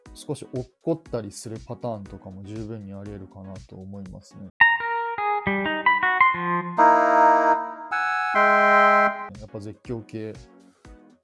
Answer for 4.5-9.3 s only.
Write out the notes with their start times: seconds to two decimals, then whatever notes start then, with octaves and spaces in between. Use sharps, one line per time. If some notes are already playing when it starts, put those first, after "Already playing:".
4.61 A#5
4.80 A#4
5.18 G#4
5.47 G3
5.66 D#4
5.86 B5
6.03 F#4
6.21 C6
6.34 F3
6.78 A#3 D#4 E4
7.92 F#5 G#5 E6
8.35 G#3 E5 G5 C6